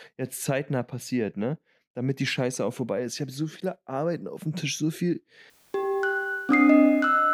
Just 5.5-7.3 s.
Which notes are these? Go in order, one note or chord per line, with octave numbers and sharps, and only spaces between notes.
G4
F#6
C4 D4 D#6 C7
D#5
E6 F#6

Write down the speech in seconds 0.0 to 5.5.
jetzt zeitnah passiert, ne? Damit die Scheiße auch vorbei ist. Ich habe so viele Arbeiten auf dem Tisch, so viel.